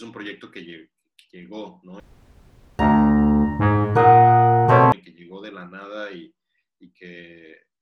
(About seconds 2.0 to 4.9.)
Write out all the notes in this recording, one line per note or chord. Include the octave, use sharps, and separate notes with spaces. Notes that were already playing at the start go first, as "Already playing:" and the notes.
D2 A#5
G#2
A#2 A#4 F#5 D#6
B2 A3 C4 C#5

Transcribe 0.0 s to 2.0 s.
un proyecto que, llegó, ¿no?